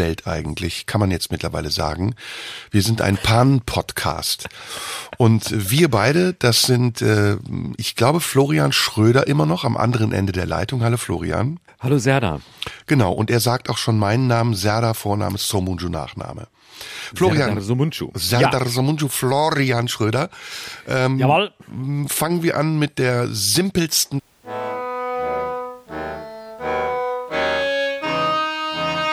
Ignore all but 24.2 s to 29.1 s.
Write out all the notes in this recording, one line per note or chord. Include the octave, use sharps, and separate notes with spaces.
A2 G#3 B3
D#2 D#3 F#3
D#2 D#3 F#3 A3
D#2 D#3 F#3 B3
D#2 D#3 F#3 C#4
E2 C#3 G#3 D#4
E2 C#3 G#3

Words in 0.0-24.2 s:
Welt eigentlich, kann man jetzt mittlerweile sagen. Wir sind ein Pan-Podcast. Und wir beide, das sind, äh, ich glaube, Florian Schröder immer noch am anderen Ende der Leitung. Hallo Florian. Hallo Serda. Genau, und er sagt auch schon meinen Namen, Serda, Vorname, Somunju, Nachname. Florian. Somuncu. Serdar ja. Somuncu, Florian Schröder. Ähm, Jawohl. Fangen wir an mit der simpelsten